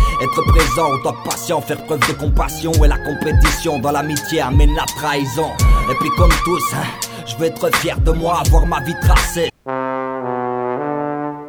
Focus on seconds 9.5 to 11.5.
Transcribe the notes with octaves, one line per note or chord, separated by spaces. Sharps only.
C3
B2
D3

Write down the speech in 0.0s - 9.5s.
Être présent, autant patient, faire preuve de compassion. Et la compétition dans l'amitié amène la trahison. Et puis, comme tous, hein, je veux être fier de moi, avoir ma vie tracée.